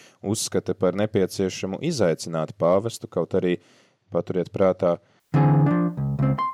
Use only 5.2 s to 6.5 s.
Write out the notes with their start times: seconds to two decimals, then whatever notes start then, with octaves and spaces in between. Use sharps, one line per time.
5.34 D3 E3 C4 G#4
5.66 F3 D4
5.97 C#2
6.19 C#2 C4
6.39 C6